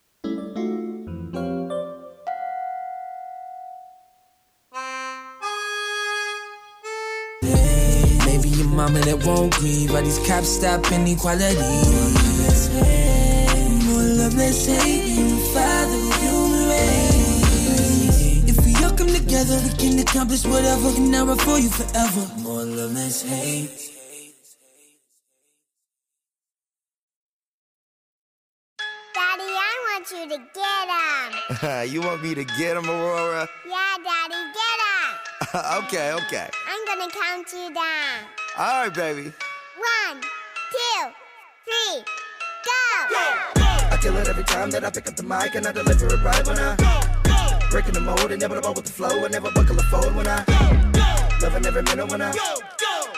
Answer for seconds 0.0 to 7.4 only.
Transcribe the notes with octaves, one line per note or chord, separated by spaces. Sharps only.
G3 A3 C#4 E4
D5
A3 D#4 F4 F#4
F2 E3
F3 C4 G4 B4 C#5 F5
C5 D5
F5 F#5
C4
G#4 G#5
A4